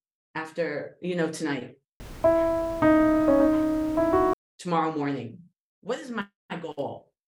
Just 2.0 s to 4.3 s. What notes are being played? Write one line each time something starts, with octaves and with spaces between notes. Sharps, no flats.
E4
D#4
C#4
D#4
E4
F#4